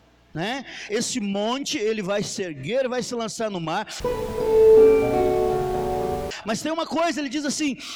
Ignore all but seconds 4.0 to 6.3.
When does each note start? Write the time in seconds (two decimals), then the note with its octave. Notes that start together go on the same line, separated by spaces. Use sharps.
4.04 A3 B4
4.28 A3
4.40 A4
4.52 A3
4.77 C#4 G4
5.02 B2
5.13 F#4
5.26 A3
5.50 C#3
5.74 E2
5.99 G3